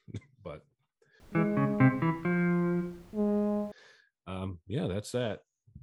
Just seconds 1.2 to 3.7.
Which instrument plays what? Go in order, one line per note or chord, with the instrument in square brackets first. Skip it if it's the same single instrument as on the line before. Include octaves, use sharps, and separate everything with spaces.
[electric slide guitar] E3 [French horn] G#3
[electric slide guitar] C#3
C3
E3
F3
[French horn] G#3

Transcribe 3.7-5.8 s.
um, yeah, that's that.